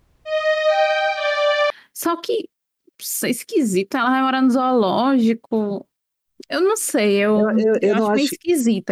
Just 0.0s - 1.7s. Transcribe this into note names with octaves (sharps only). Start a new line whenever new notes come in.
D#5
G5
D5